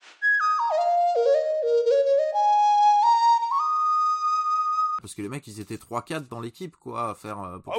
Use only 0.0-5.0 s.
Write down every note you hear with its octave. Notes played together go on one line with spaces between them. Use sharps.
G#6
D#6
A#5
D#5
F5
A#4
C#5
D#5
A#4
A#4
C#5
C#5
D#5
G#5
A#5
A#5
C#6
D#6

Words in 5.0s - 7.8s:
parce que les mecs, ils étaient 3-4 dans l'équipe, quoi, à faire, euh, pour Ah